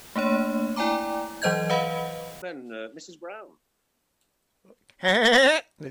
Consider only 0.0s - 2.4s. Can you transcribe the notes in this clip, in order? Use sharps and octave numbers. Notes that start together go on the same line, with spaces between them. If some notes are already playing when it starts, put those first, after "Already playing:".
A3 A#3 D4 C#5
E4 D5 G5 G#5 A#5 D6
E3 F#3 C5 D#5 G6 G#6
B4 D#5 F5 F#5 B5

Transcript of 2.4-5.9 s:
then, uh, Mrs. Brown. you